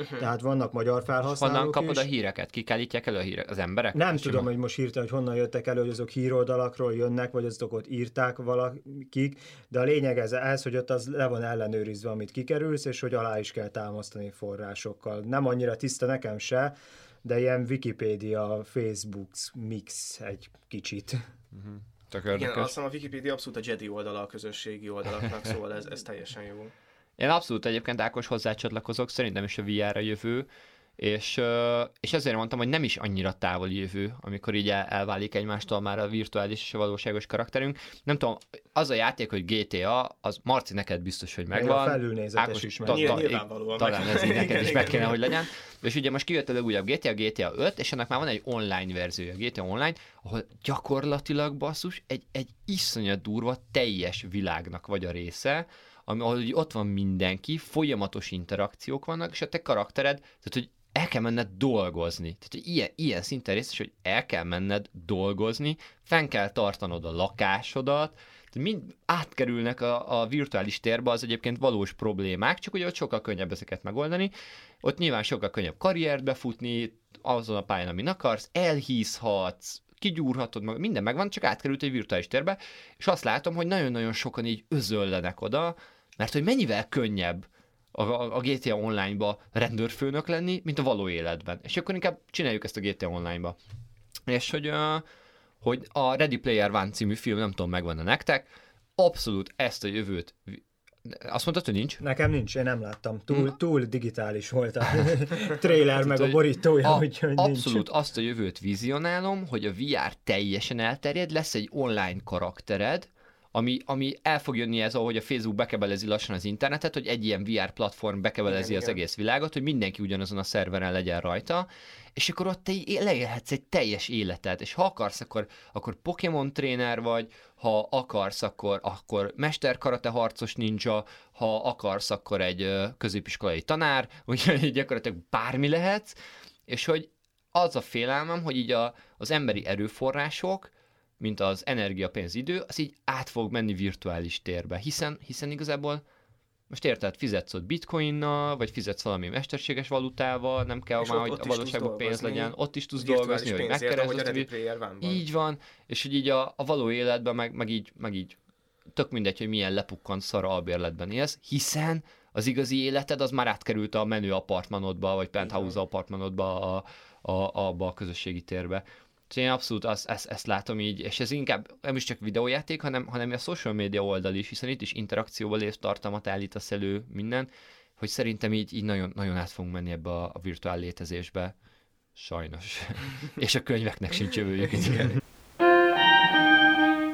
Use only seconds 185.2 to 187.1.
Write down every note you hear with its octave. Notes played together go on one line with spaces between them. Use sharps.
F4 C5
G5 A#5
D#4 G5
D#4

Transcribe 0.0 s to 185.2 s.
tehát vannak magyar felhasználók Honnan kapod is. a híreket? Kik állítják elő a hírek? Az emberek? Nem Vagy tudom, hogy most hirtelen, hogy honnan jöttek elő, hogy azok híroldalakról jönnek, vagy azok ott írták valakik, de a lényeg ez, ez, hogy ott az le van ellenőrizve, amit kikerülsz, és hogy alá is kell támasztani forrásokkal. Nem annyira tiszta nekem se, de ilyen Wikipédia, Facebook mix egy kicsit. Tök Igen, azt hiszem a Wikipedia abszolút a Jedi oldala a közösségi oldalaknak, szóval ez, ez teljesen jó. Én abszolút egyébként Ákos hozzá csatlakozok, szerintem is a VR a jövő, és, és ezért mondtam, hogy nem is annyira távoli jövő, amikor így el, elválik egymástól már a virtuális és a valóságos karakterünk. Nem tudom, az a játék, hogy GTA, az Marci neked biztos, hogy Meg megvan. a felülnézetes is meg. Nyilvánvalóan Talán meg. ez így neked is meg kéne, hogy legyen. És ugye most kijött a legújabb GTA, GTA 5, és ennek már van egy online verziója, GTA Online, ahol gyakorlatilag basszus, egy, egy iszonyat durva, teljes világnak vagy a része, ami, ahol ott van mindenki, folyamatos interakciók vannak, és a te karaktered, tehát hogy el kell menned dolgozni. Tehát hogy ilyen, ilyen szinten részes, hogy el kell menned dolgozni, fenn kell tartanod a lakásodat, tehát mind átkerülnek a, a virtuális térbe az egyébként valós problémák, csak ugye ott sokkal könnyebb ezeket megoldani. Ott nyilván sokkal könnyebb karriert befutni, azon a pályán, amin akarsz, elhízhatsz, kigyúrhatod mag, minden megvan, csak átkerült egy virtuális térbe, és azt látom, hogy nagyon-nagyon sokan így özöllenek oda, mert hogy mennyivel könnyebb a, a, GTA Online-ba rendőrfőnök lenni, mint a való életben. És akkor inkább csináljuk ezt a GTA Online-ba. És hogy, hogy a Ready Player One című film, nem tudom, megvan a nektek, abszolút ezt a jövőt azt mondtad, hogy nincs? Nekem nincs, én nem láttam. Túl, túl digitális volt a trailer, meg a hogy borítója, A, úgyhogy abszolút azt a jövőt vizionálom, hogy a VR teljesen elterjed, lesz egy online karaktered, ami, ami el fog jönni ez, ahogy a Facebook bekebelezi lassan az internetet, hogy egy ilyen VR platform bekebelezi Igen, az igen. egész világot, hogy mindenki ugyanazon a szerveren legyen rajta, és akkor ott te leélhetsz egy teljes életet, és ha akarsz, akkor, akkor Pokémon tréner vagy, ha akarsz, akkor, akkor mester karate harcos ninja, ha akarsz, akkor egy középiskolai tanár, úgyhogy gyakorlatilag bármi lehetsz, és hogy az a félelmem, hogy így a, az emberi erőforrások, mint az energia, pénz, idő, az így át fog menni virtuális térbe, hiszen, hiszen igazából most érted, fizetsz ott bitcoinnal, vagy fizetsz valami mesterséges valutával, nem kell És már, ott- hogy ott a valóságban pénz legyen, ott is tudsz dolgozni, hogy megkeresd így van, és hogy így a, a való életben meg, meg, így, meg így tök mindegy, hogy milyen lepukkant szara albérletben élsz, hiszen az igazi életed az már átkerült a menő apartmanodba, vagy penthouse apartmanodba, a, a, abba a közösségi térbe. Úgyhogy én abszolút azt, ezt, ezt látom így, és ez inkább nem is csak videójáték, hanem, hanem a social media oldal is, hiszen itt is interakcióval és tartalmat állítasz elő minden, hogy szerintem így, így nagyon, nagyon át fogunk menni ebbe a, a virtuál létezésbe. Sajnos. és a könyveknek sincs jövőjük.